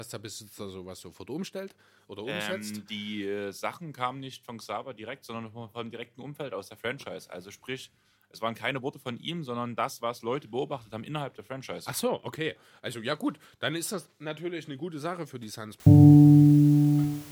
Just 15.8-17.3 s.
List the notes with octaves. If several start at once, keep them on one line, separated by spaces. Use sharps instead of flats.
D3